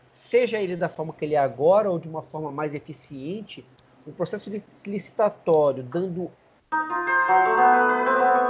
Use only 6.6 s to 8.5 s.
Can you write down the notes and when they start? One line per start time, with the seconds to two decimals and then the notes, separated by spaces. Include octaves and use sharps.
6.72 D#4
6.90 F4
7.07 C5
7.28 F#3
7.45 A3
7.58 B3
7.74 B4
7.89 B4
8.06 C4
8.20 B3
8.35 C#6